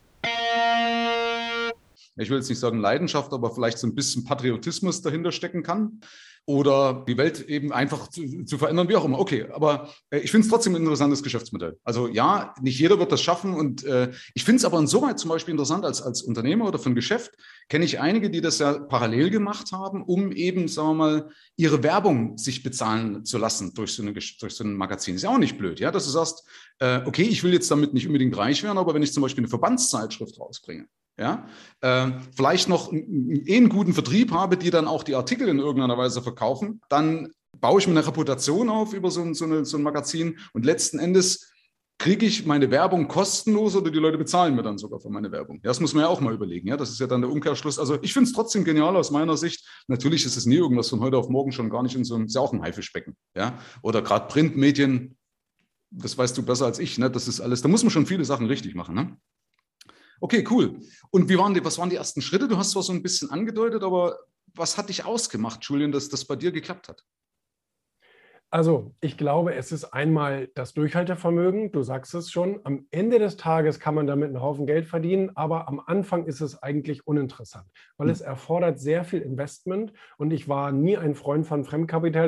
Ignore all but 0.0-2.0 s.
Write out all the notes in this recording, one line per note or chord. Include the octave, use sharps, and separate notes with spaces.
A#4 F5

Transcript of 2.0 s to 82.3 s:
ich will jetzt nicht sagen Leidenschaft, aber vielleicht so ein bisschen Patriotismus dahinter stecken kann oder die Welt eben einfach zu, zu verändern, wie auch immer. Okay, aber äh, ich finde es trotzdem ein interessantes Geschäftsmodell. Also ja, nicht jeder wird das schaffen und äh, ich finde es aber insoweit zum Beispiel interessant als, als Unternehmer oder für ein Geschäft, kenne ich einige, die das ja parallel gemacht haben, um eben, sagen wir mal, ihre Werbung sich bezahlen zu lassen durch so, eine, durch so ein Magazin. Ist ja auch nicht blöd, ja, dass du sagst, äh, okay, ich will jetzt damit nicht unbedingt reich werden, aber wenn ich zum Beispiel eine Verbandszeitschrift rausbringe, ja, äh, vielleicht noch einen, einen guten Vertrieb habe, die dann auch die Artikel in irgendeiner Weise verkaufen, dann baue ich mir eine Reputation auf über so ein, so, eine, so ein Magazin und letzten Endes kriege ich meine Werbung kostenlos oder die Leute bezahlen mir dann sogar für meine Werbung? Ja, das muss man ja auch mal überlegen. Ja, das ist ja dann der Umkehrschluss. Also ich finde es trotzdem genial aus meiner Sicht. Natürlich ist es nie irgendwas von heute auf morgen schon gar nicht in so einem, ist ja auch ein Haifischbecken. Ja, oder gerade Printmedien. Das weißt du besser als ich. Ne? Das ist alles. Da muss man schon viele Sachen richtig machen. Ne? Okay, cool. Und wie waren die, was waren die ersten Schritte? Du hast zwar so ein bisschen angedeutet, aber was hat dich ausgemacht, Julian, dass das bei dir geklappt hat? Also, ich glaube, es ist einmal das Durchhaltevermögen. Du sagst es schon. Am Ende des Tages kann man damit einen Haufen Geld verdienen, aber am Anfang ist es eigentlich uninteressant, weil hm. es erfordert sehr viel Investment und ich war nie ein Freund von Fremdkapital.